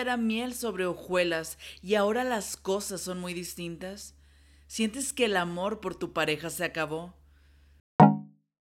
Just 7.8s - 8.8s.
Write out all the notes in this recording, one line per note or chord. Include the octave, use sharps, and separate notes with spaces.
D#3 G#3 C#4 F#5 A#5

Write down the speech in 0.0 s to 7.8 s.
era miel sobre hojuelas y ahora las cosas son muy distintas? ¿Sientes que el amor por tu pareja se acabó?